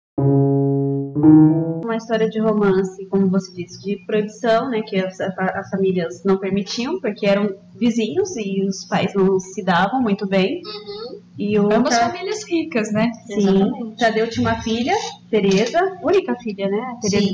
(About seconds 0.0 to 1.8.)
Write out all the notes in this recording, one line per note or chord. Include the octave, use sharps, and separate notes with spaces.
C#3
D3
D#3
E3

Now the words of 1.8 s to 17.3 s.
uma história de romance, como você disse, de proibição, né? Que as, as famílias não permitiam, porque eram vizinhos e os pais não se davam muito bem. E o Ambas famílias ricas, né? Sim, Exatamente. Tadeu tinha uma filha, Tereza, única filha, né? Tereza Sim.